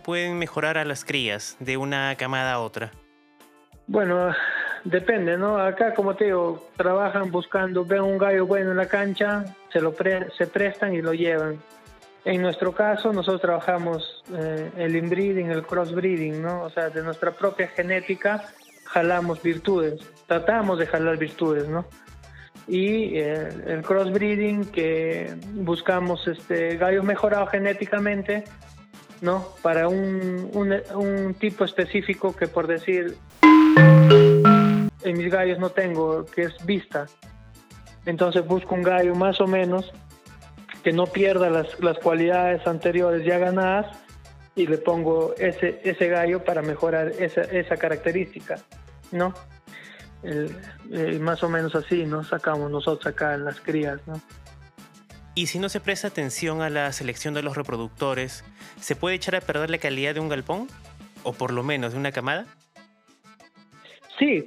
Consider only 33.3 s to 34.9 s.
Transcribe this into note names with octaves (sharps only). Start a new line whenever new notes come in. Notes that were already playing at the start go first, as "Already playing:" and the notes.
D#4
D#3
G#4
G#3